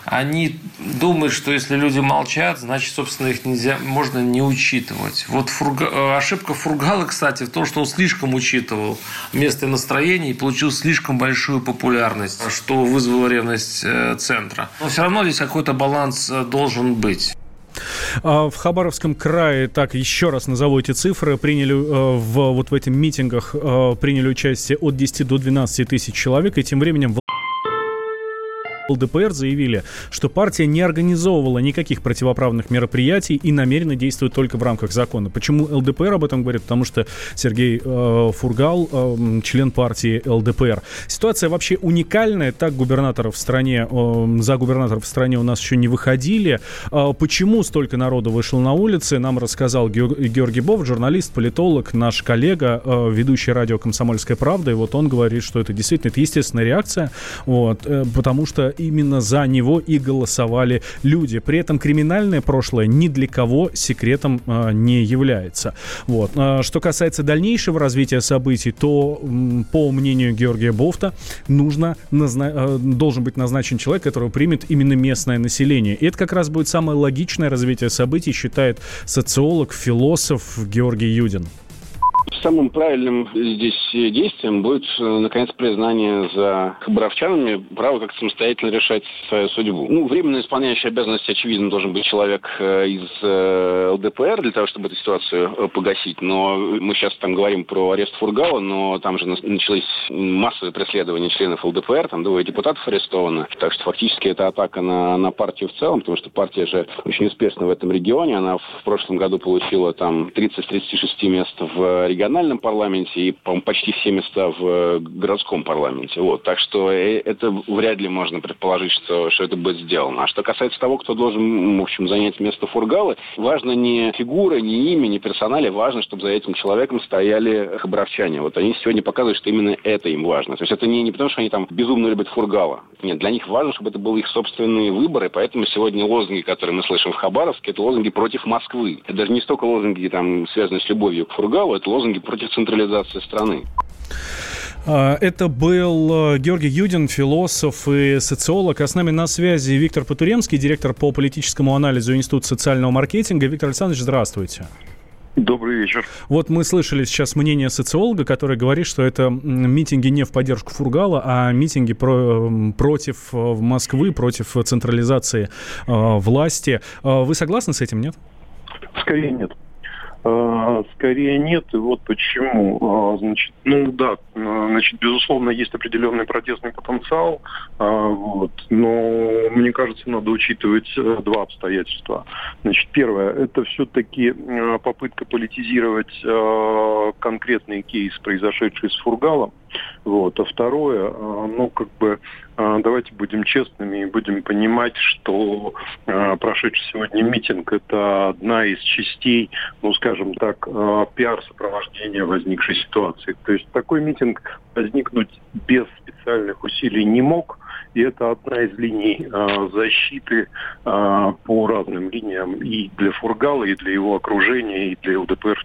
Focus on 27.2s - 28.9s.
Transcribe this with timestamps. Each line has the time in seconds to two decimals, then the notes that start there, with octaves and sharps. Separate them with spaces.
27.29 C6
27.65 A4
28.65 F5